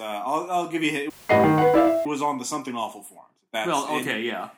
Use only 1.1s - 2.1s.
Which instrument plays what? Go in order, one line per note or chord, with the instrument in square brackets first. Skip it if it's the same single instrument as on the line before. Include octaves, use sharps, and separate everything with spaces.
[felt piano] A1 G2 G3 D#5 F#5 C7
D#3
B4 F#5
E4 D5 E5 F5
E5